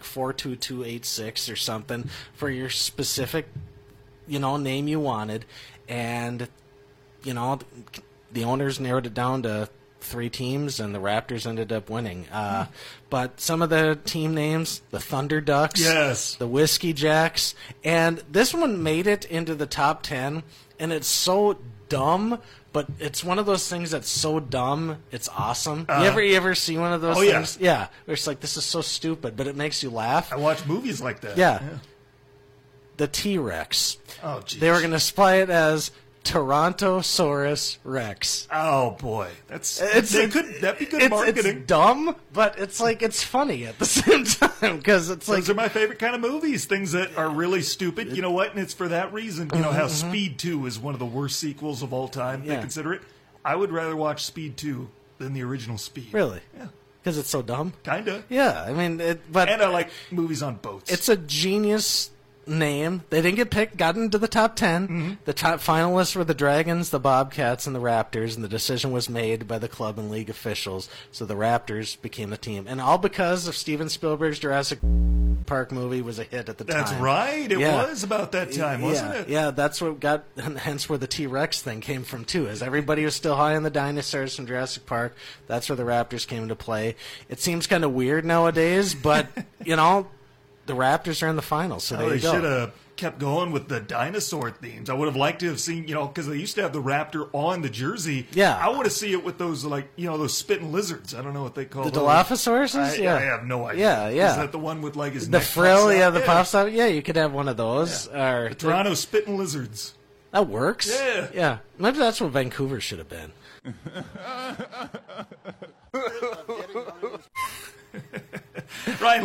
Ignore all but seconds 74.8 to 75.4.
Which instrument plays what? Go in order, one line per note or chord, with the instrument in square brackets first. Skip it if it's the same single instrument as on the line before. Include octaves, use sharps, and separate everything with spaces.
[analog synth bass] A#1